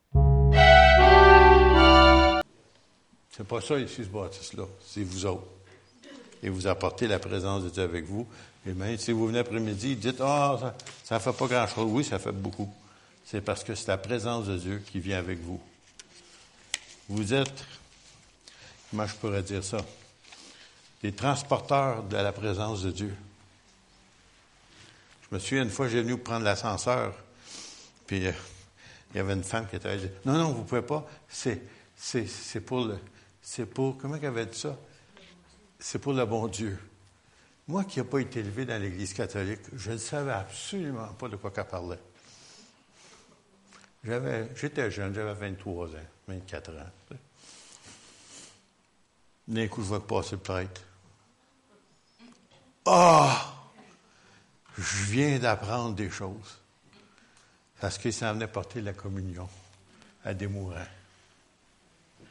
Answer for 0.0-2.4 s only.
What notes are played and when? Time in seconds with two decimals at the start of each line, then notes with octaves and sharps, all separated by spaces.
0.15 C2 C#3
0.53 E5 F#5 G5
0.98 D4 F#4 G4
1.73 E4 D5 F#5 F6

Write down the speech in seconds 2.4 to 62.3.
C'est pas ça ici, ce bâtisse-là. C'est vous autres. Et vous apportez la présence de Dieu avec vous. Et même si vous venez après-midi, dites, ah, oh, ça, ne fait pas grand-chose. Oui, ça fait beaucoup. C'est parce que c'est la présence de Dieu qui vient avec vous. Vous êtes, comment je pourrais dire ça? Des transporteurs de la présence de Dieu. Je me souviens, une fois, j'ai venu prendre l'ascenseur, puis euh, il y avait une femme qui était là, non, non, vous pouvez pas, c'est, c'est, c'est pour le, c'est pour, comment qu'elle avait dit ça? C'est pour le bon Dieu. Moi qui n'ai pas été élevé dans l'Église catholique, je ne savais absolument pas de quoi qu'elle parlait. J'avais, j'étais jeune, j'avais 23 ans, 24 ans. D'un coup, je vois passer le prêtre. Ah! Je viens d'apprendre des choses. Parce qu'il s'en venait porter la communion à des mourants.